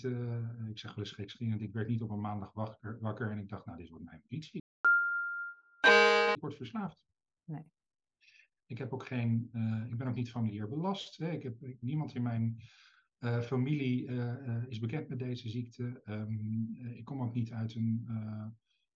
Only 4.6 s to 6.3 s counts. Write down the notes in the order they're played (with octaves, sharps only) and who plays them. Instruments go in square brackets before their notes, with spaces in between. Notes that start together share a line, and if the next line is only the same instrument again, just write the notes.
[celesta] F6
[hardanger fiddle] G#3 [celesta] A#4 G6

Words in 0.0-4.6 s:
uh, ik zeg wel eens gekscherend, ik werd niet op een maandag wakker, wakker en ik dacht, nou, dit wordt mijn politie,